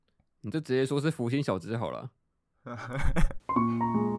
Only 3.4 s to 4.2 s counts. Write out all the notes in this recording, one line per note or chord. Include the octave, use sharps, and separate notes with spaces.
C6
A#2 C#6
A#5
G#3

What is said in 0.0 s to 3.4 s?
你就直接说是福星小子好了。